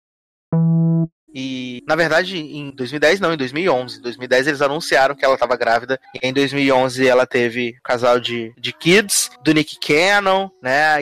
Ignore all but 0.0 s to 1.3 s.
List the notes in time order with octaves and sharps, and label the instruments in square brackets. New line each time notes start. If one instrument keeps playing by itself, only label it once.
[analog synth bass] E3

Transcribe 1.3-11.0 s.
E na verdade em 2010 não, em 2011. Em 2010 eles anunciaram que ela tava grávida e em 2011 ela teve um casal de, de kids do Nick Cannon, né?